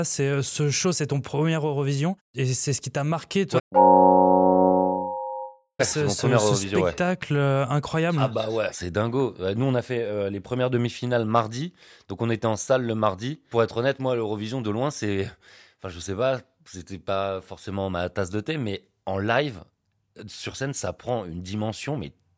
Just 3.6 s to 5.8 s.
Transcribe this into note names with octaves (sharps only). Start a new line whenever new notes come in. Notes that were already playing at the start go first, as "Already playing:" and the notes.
F#2 C5 G#5 A#5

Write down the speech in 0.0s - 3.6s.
C'est euh, ce show, c'est ton premier Eurovision, et c'est ce qui t'a marqué, toi,